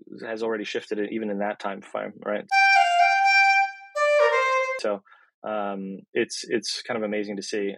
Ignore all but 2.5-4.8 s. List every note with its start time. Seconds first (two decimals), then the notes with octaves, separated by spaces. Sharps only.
2.51 G5
2.76 F5
3.00 G5
3.23 G5
3.95 D5
4.20 A#4
4.31 C5
4.62 C5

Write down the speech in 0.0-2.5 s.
has already shifted even in that time frame, right?